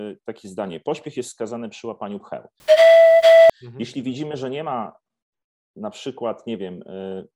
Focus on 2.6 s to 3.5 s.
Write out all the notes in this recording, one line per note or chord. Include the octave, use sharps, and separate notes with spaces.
D#5
E5
E5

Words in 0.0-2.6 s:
takie zdanie, pośpiech jest skazany przy łapaniu pcheł.